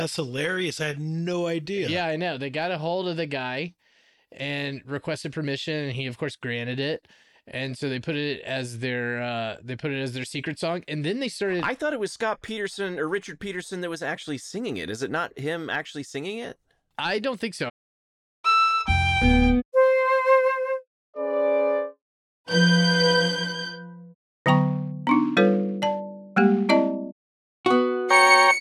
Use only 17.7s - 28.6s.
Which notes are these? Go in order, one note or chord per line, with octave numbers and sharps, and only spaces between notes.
E6
C2 F2 G5
D1 B3
C5
C#4 G#4 B4 C5 D5
F3 B4 G6
D3 F#3 B3 G5 C#6
B3 D4 D#4
G3 F4 A4 B4 C#5
D5 A5
G3 G#3 A#3 G4
C4 E4 D5 D#5 A5
B3 F#4
C#5 G5 A#5 C#7